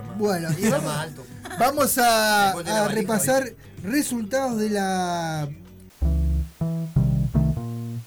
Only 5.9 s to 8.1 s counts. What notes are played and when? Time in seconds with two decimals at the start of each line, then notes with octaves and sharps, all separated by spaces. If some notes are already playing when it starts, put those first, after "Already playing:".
6.02 C#2 E3
6.61 E3
6.96 A#1 C3 D#3 G3
7.34 C2 C3 D#3 A3
7.57 A#2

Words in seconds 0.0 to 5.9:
Bueno, y vamos- a, repasar resultados de la